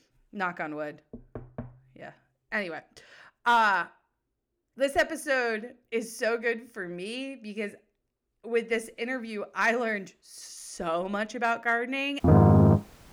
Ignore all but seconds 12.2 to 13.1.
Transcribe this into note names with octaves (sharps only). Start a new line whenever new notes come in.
F2 G#2 D#3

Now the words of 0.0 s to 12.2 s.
knock on wood. Yeah. Anyway, uh, this episode is so good for me because with this interview, I learned so much about gardening.